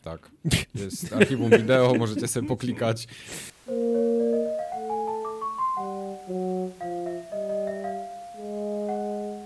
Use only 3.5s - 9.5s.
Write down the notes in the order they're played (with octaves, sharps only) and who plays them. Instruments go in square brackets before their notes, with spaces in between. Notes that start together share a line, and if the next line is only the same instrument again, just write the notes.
[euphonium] A#3 [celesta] C5
[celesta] C#5
D5
D#5
D#5
F5
[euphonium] A3 [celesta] F#5
[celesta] G#5
A5
D6
C#6
C6
[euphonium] G3 [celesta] F#5
[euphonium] F#3
[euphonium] F3 [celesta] F5
[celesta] E5
[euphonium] G3 [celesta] D#5
[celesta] D#5
E5
F5
[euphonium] G#3
[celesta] F#5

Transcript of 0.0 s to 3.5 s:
Tak. Jest archiwum wideo, możecie sobie poklikać.